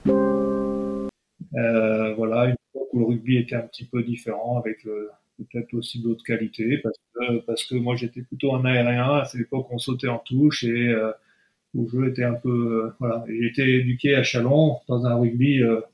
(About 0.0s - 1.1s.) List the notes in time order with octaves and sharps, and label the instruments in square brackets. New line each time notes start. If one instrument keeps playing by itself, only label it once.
[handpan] G#3 C#4 G4 C5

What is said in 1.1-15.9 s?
Euh, voilà, une fois où le rugby était un petit peu différent, avec euh, peut-être aussi d'autres qualités, parce que, parce que moi, j'étais plutôt un aérien. À cette époque, on sautait en touche et euh, où je était un peu... Euh, voilà, j'ai été éduqué à Chalon dans un rugby